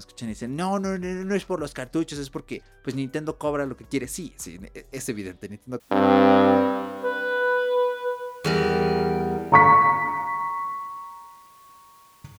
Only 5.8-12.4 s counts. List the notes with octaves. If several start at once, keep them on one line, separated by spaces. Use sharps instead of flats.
G2 C4
B4
E2 G3 A#4
A#5 C#6 B6